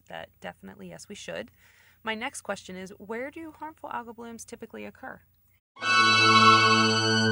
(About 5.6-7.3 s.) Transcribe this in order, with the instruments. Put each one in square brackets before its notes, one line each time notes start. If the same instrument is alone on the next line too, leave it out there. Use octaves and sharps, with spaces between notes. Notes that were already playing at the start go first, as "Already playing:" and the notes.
[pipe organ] A2 F#6 G6 [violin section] C#6 E6